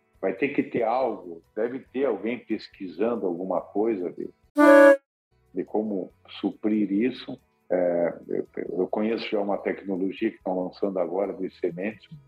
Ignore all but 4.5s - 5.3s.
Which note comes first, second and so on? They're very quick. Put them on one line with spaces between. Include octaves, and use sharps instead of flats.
D4 E4 C#5